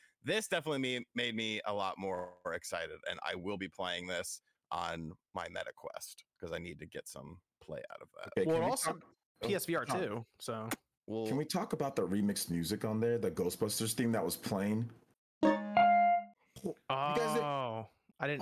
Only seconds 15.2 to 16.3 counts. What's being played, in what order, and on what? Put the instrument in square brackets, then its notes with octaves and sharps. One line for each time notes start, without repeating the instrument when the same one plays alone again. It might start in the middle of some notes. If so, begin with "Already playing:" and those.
[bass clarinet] G#3 [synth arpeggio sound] D#4 C#5 A6
[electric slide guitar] F5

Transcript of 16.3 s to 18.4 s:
Oh, guys didn't- I didn't.